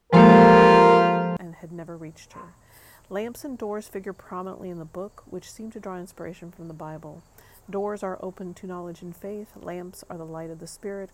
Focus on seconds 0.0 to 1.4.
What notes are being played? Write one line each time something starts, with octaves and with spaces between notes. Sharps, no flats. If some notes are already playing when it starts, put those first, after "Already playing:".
F3 G#3 A#3 F4 G4 A4 A#4